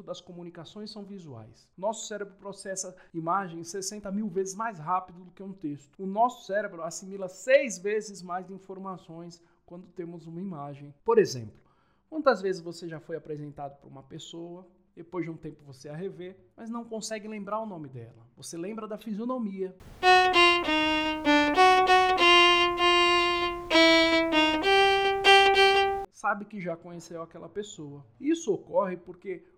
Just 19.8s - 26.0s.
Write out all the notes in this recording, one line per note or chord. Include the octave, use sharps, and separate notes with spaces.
F#4
F4
D#4
D4
F#4
F#4
F4
F4
E4
D#4
G4
G4
G4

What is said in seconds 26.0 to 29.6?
sabe que já conheceu aquela pessoa. Isso ocorre porque